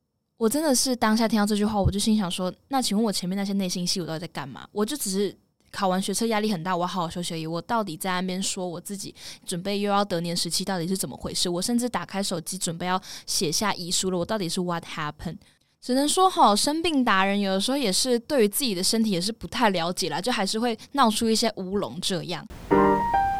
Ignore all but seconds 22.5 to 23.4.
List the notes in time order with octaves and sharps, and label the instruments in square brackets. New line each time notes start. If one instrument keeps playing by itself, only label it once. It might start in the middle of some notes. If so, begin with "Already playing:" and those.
[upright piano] D#3 G3 D4 G4 [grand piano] A#5
[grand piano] C6
A#5
A#5
G5